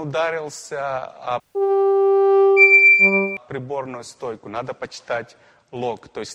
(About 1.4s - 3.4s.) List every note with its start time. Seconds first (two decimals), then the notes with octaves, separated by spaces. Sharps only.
1.57 G4
2.57 D7
3.01 G3